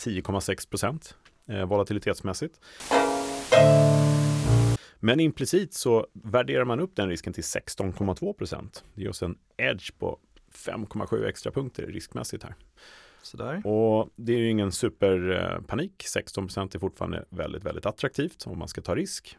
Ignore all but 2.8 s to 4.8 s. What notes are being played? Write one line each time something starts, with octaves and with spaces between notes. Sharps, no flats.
C#3 E3 A#3
A2 D3 C5 D#5 E5
A#1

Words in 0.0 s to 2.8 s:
10,6 procent eh, volatilitetsmässigt.